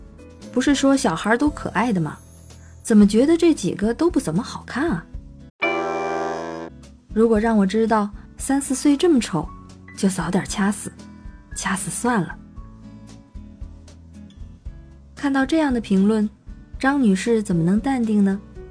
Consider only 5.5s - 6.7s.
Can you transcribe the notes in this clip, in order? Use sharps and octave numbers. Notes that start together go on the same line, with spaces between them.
E2 E4 F4 G4 D5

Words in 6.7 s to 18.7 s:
如果让我知道三四岁这么丑，就早点掐死，掐死算了。”看到这样的评论，张女士怎么能淡定呢？